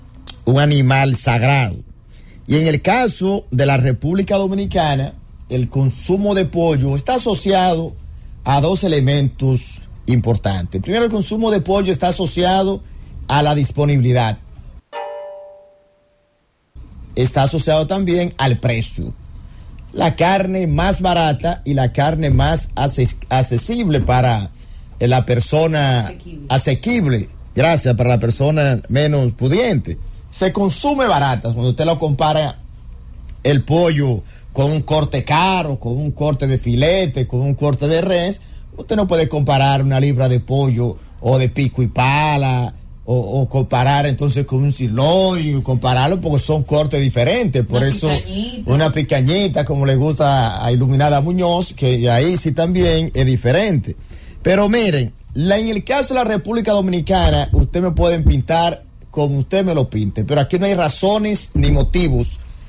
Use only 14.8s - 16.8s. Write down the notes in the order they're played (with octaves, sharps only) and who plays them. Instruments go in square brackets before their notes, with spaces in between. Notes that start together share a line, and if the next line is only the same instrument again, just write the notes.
[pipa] G3 G#4 A#4 D5